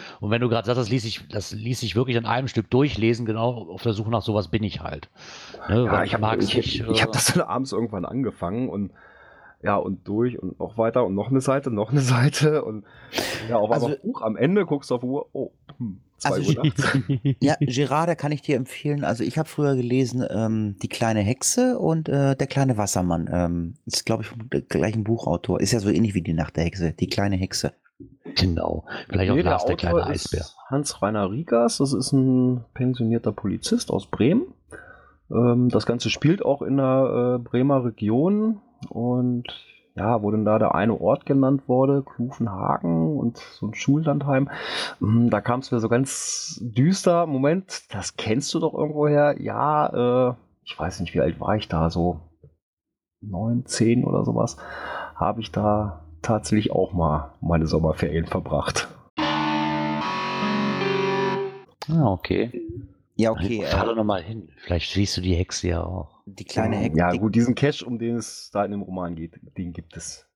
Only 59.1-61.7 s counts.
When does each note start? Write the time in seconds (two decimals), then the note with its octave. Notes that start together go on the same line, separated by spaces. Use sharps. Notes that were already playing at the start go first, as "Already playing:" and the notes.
59.18 D2 D#4 D5
60.01 C#3 F#3
60.42 G#3
60.81 G4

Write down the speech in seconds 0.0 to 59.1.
und wenn du gerade sagst, das ließ ich, das ließ ich wirklich an einem Stück durchlesen, genau auf der Suche nach sowas bin ich halt. Ne, Ja, ich habe ich, nicht, ich hab äh, das dann abends irgendwann angefangen und ja, und durch und noch weiter und noch eine Seite, noch eine Seite und ja, auf Also- einmal Buch am Ende guckst du auf Uhr, oh, hm, zwei Also Uhr nachts. Ja, Gerard, da kann ich dir empfehlen. Also ich habe früher gelesen ähm, Die kleine Hexe und äh, Der kleine Wassermann. Ähm, ist, glaube ich, vom gleichen Buchautor. Ist ja so ähnlich wie Die Nacht der Hexe. Die kleine Hexe. Genau. Vielleicht auch Nee, Lars, der Autor kleine Eisbär. Hans-Rainer Riegas, das ist ein pensionierter Polizist aus Bremen. Ähm, das Ganze spielt auch in der äh, Bremer Region und ja, wo denn da der eine Ort genannt wurde, Klufenhagen und so ein Schullandheim. Hm, Da kam es mir so ganz düster. Moment, das kennst du doch irgendwoher. Ja, äh, ich weiß nicht, wie alt war ich da, so neun, zehn oder sowas, habe ich da tatsächlich auch mal meine Sommerferien verbracht.